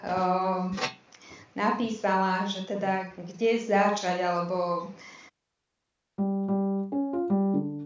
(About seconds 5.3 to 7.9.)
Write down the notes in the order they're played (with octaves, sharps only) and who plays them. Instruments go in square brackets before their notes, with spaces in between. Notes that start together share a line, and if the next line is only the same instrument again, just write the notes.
[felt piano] G3
G3
C#4
F4
G3
D3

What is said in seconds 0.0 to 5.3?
uh, napísala, že teda kde začať, alebo